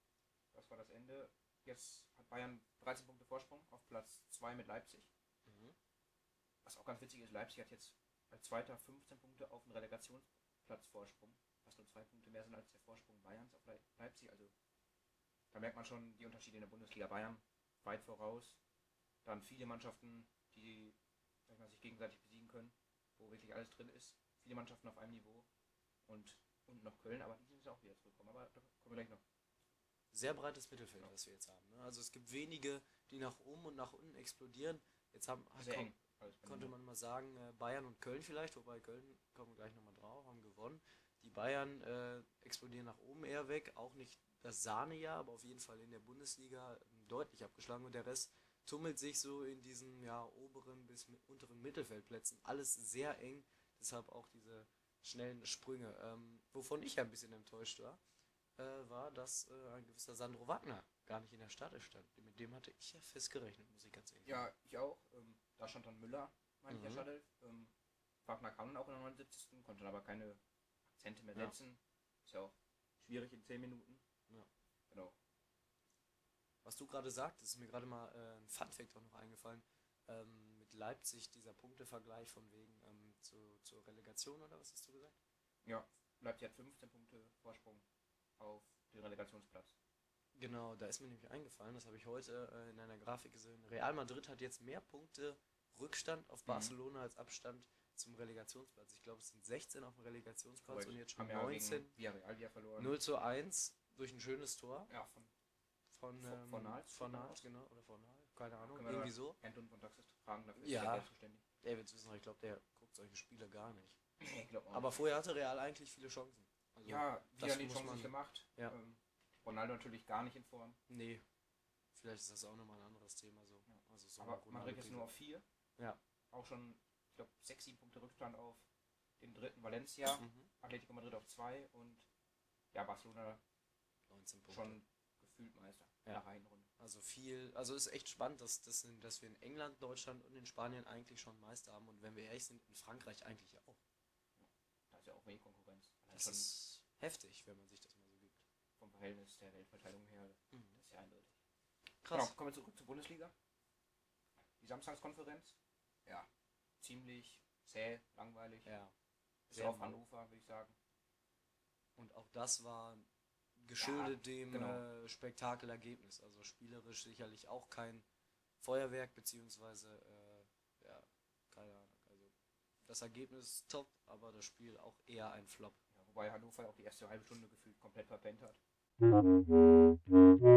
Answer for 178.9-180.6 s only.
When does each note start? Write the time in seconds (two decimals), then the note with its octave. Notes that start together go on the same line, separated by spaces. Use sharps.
179.01 A#2
179.12 G#2
179.22 F#2
179.44 E2
180.09 F#2
180.41 B2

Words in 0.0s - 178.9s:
Das war das Ende. Jetzt hat Bayern 13 Punkte Vorsprung auf Platz 2 mit Leipzig. Mhm. Was auch ganz witzig ist, Leipzig hat jetzt als Zweiter 15 Punkte auf den Relegationsplatz Vorsprung. Was nur zwei Punkte mehr sind als der Vorsprung Bayerns auf Leip- Leipzig. Also da merkt man schon die Unterschiede in der Bundesliga Bayern weit voraus. Dann viele Mannschaften, die mal, sich gegenseitig besiegen können, wo wirklich alles drin ist. Viele Mannschaften auf einem Niveau. Und, und noch Köln, aber die sind jetzt auch wieder zurückgekommen. Aber da kommen wir gleich noch. Sehr breites Mittelfeld, was wir jetzt haben. Ne? Also es gibt wenige, die nach oben und nach unten explodieren. Jetzt haben, Sehr eng. Alles bei konnte man mal sagen, äh, Bayern und Köln vielleicht, wobei Köln, kommen wir gleich nochmal drauf, haben gewonnen. Die Bayern äh, explodieren nach oben eher weg, auch nicht das Sahnejahr, aber auf jeden Fall in der Bundesliga ähm, deutlich abgeschlagen und der Rest tummelt sich so in diesen ja, oberen bis unteren Mittelfeldplätzen. Alles sehr eng, deshalb auch diese schnellen Sprünge. Ähm, wovon ich ja ein bisschen enttäuscht war, äh, war, dass äh, ein gewisser Sandro Wagner gar nicht in der Startelf stand. Mit dem hatte ich ja fest gerechnet, muss ich ganz ehrlich sagen. Ja, ich auch. Ähm, da stand dann Müller, meine ich, Mhm. der Startelf. Ähm, Wagner kam dann auch in der 79. konnte aber keine Akzente mehr Ja. setzen. Ist ja auch schwierig in 10 Minuten. Ja. Genau. Was du gerade sagtest, ist mir gerade mal äh, ein Funfact auch noch eingefallen. Ähm, mit Leipzig, dieser Punktevergleich von wegen ähm, zu, zur Relegation oder was hast du gesagt? Ja, Leipzig hat 15 Punkte Vorsprung auf den Relegationsplatz. Genau, da ist mir nämlich eingefallen, das habe ich heute äh, in einer Grafik gesehen. Real Madrid hat jetzt mehr Punkte Rückstand auf Mhm. Barcelona als Abstand zum Relegationsplatz. Ich glaube, es sind 16 auf dem Relegationsplatz und jetzt schon haben ja 19. gegen Villarreal wieder verloren. 0 zu 1 durch ein schönes Tor Ja, von von, Von- ähm, von Nals? von Nals, genau, oder von Nals, keine Ahnung, wir irgendwie so. Anton von Taxis fragen, dafür Ja. ist zuständig. Der wird wissen, ich glaube, der guckt solche Spiele gar nicht. Aber vorher hatte Real eigentlich viele Chancen. Also, ja, die muss Chance man- nicht gemacht. Ja. Ähm, Ronaldo natürlich gar nicht in Form. Nee. Vielleicht ist das auch nochmal ein anderes Thema so. Ja. Also so aber jetzt Krise. nur auf 4. Ja. Auch schon, ich glaube, 6, 7 Punkte Rückstand auf den dritten Valencia. Mhm. Atletico Madrid auf 2 und ja, Barcelona 19 Punkte. schon gefühlt Meister Ja. in der Reihenrunde. Also viel, also ist echt spannend, dass, dass, dass wir in England, Deutschland und in Spanien eigentlich schon Meister haben und wenn wir ehrlich sind, in Frankreich eigentlich auch. Da ist ja auch wenig Konkurrenz. Das schon ist heftig, wenn man sich das mal so gibt. vom Verhältnis der Weltverteilung her, Mhm. das ist ja eindeutig. Krass. Genau, kommen wir zurück zur Bundesliga. Die Samstagskonferenz. Ja, ziemlich zäh, langweilig. Ja. Bis Sehr auf. Hannover, würde ich sagen. Und auch das war geschuldet dem genau. äh, Spektakelergebnis. Also spielerisch sicherlich auch kein Feuerwerk, beziehungsweise äh, ja, keine Ahnung. Also das Ergebnis top, aber das Spiel auch eher ein Flop. Ja, wobei Hannover auch die erste halbe Stunde gefühlt komplett verpennt hat.